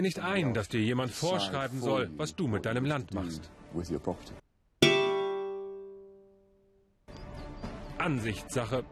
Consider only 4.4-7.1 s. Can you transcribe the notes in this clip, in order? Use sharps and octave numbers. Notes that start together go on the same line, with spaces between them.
G3 E5 C#6 D6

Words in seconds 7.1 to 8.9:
Ansichtssache,